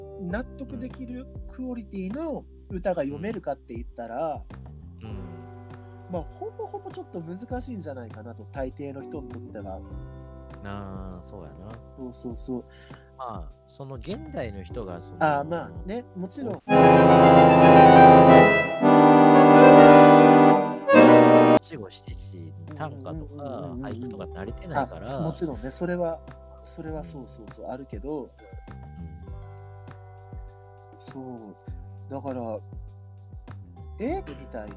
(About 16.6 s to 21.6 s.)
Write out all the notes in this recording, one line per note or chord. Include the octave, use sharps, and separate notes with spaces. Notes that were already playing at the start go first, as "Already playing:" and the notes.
F2 C#3 E3 G#3 C4 G#5
G#5
G5
F#5
F5
F5
A5
G#5
G5
F#5
G5
E5
D#3 G3 B3 D4
C#5
B4
C5
A#4
B4
C#5
B2 G3 A#3 D#4 C5
B4
A4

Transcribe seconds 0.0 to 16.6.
納得できるクオリティの歌が読めるかって言ったら、うん。まあ、ほぼほぼちょっと難しいんじゃないかなと、大抵の人にとっては。ああ、そうやな。そうそうそう。まあ、その現代の人が、その、ああ、まあね、もちろん。